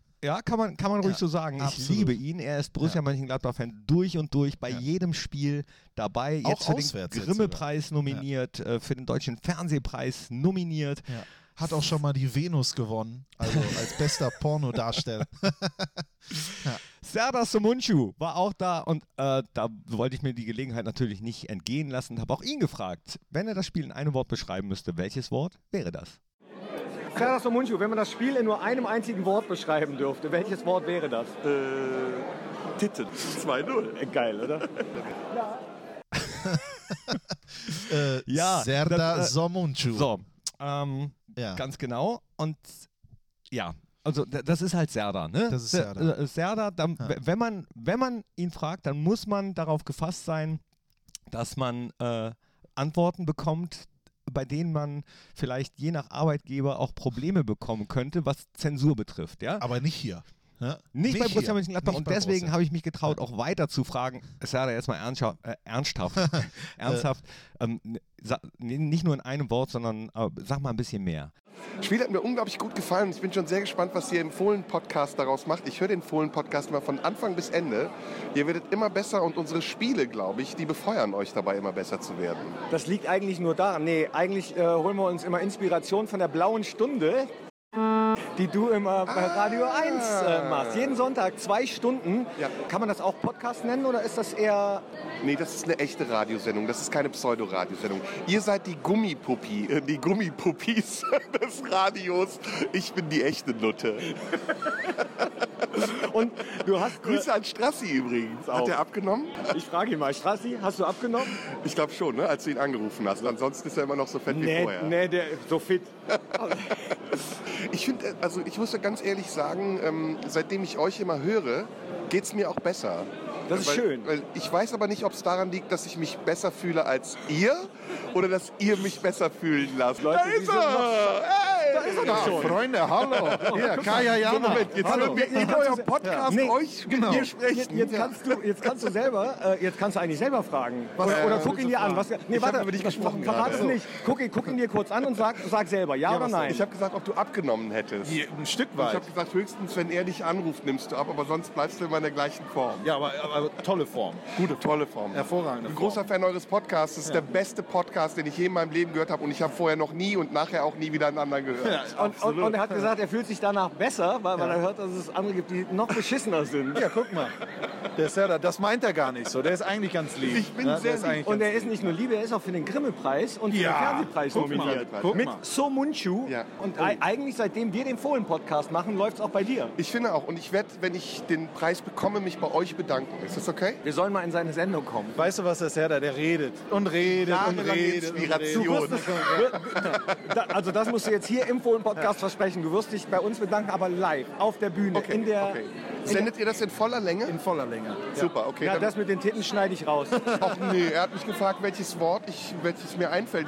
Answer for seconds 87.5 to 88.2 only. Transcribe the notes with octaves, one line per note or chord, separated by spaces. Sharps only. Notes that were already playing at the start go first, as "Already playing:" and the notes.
A3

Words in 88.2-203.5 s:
die du immer bei Radio 1 äh, machst. Jeden Sonntag zwei Stunden. Ja. Kann man das auch Podcast nennen oder ist das eher. Nee, das ist eine echte Radiosendung. Das ist keine Pseudo-Radiosendung. Ihr seid die Gummipuppi, äh, die Gummipuppis des Radios. Ich bin die echte Nutte. Und du hast. Grüße an Strassi übrigens. Hat Auch. er abgenommen? Ich frage ihn mal, Strassi, hast du abgenommen? Ich glaube schon, ne? als du ihn angerufen hast. Ansonsten ist er immer noch so fett wie Nee, vorher. nee, der so fit. Ich finde, also ich muss ja ganz ehrlich sagen, ähm, seitdem ich euch immer höre, geht es mir auch besser. Das ist weil, schön. Weil ich weiß aber nicht, ob es daran liegt, dass ich mich besser fühle als ihr oder dass ihr mich besser fühlen lasst. Leute, da ist er! Hey! Da ist er doch schon. Freunde, hallo! Hier, Kaya Jana. Moment, jetzt Hallo. mir in eurem kannst du- Podcast Nee, euch genau. mit mir Jetzt, sprechen. jetzt, kannst du, jetzt kannst du selber, äh, jetzt kannst du eigentlich selber fragen. Was, oder, äh, oder guck ihn dir an. Was, nee, Ich hab warte, über dich gesprochen Verrat es nicht. Guck, ihn- guck ihn dir kurz an und sag, sag selber, ja, oder was- nein. Ich habe gesagt, ob du abgenommen hättest. Ein Stück Ich weit. habe gesagt, höchstens, wenn er dich anruft, nimmst du ab, aber sonst bleibst du immer in der gleichen Form. Ja, aber, aber tolle Form. Gute, tolle Form. Hervorragende Ich bin großer Fan eures Podcasts. Das ist der beste Podcast, den ich je in meinem Leben gehört habe. Und ich habe vorher noch nie und nachher auch nie wieder einen anderen gehört. und, und, absolut. und er hat gesagt, er fühlt sich danach besser, weil, weil er hört, dass es andere gibt, die noch beschissener sind. Ja, guck mal. Der Serda, das meint er gar nicht so. Der ist eigentlich ganz lieb. Ich bin Ja, der sehr ist eigentlich Und er ist nicht nur Liebe, er ist auch für den Grimme-Preis und für Ja, den Fernsehpreis guck mal, nominiert. guck Mit. So Munchu. Ja. Und ei- eigentlich, seitdem wir den Fohlen-Podcast machen, läuft es auch bei dir. Ich finde auch. Und ich werde, wenn ich den Preis bekomme, mich bei euch bedanken. Ist das okay? Wir sollen mal in seine Sendung kommen. Weißt du was, der Serda, der redet und redet und Jahrelange redet. Und Inspiration. redet. Du wirst also das musst du jetzt hier im Fohlen-Podcast versprechen. Du wirst dich bei uns bedanken, aber live, auf der Bühne, Okay, in der... okay. Sendet ihr das in voller Länge? In voller Länge. Super, okay. Ja, das mit den Titten schneide ich raus. Ach nee, er hat mich gefragt, welches Wort ich, welches mir einfällt.